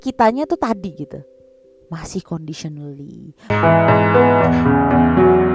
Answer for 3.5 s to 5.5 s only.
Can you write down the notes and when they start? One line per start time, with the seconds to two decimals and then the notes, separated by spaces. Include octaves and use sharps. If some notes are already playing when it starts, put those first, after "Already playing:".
Already playing: G#2
3.63 E3
3.88 G#2
4.14 B3
4.40 E2
4.65 C#3
4.91 E2
5.17 F#3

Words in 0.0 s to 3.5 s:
kitanya tuh tadi gitu masih conditionally